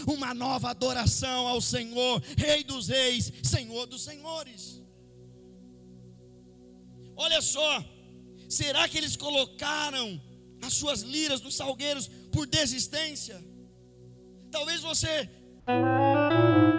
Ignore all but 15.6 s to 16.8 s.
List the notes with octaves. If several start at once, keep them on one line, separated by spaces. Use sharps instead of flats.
A2 B3
C4
C#4
D4
A#2 E4
G#2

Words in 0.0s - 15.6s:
uma nova adoração ao Senhor, Rei dos Reis, Senhor dos Senhores. Olha só, será que eles colocaram as suas liras nos salgueiros por desistência? Talvez você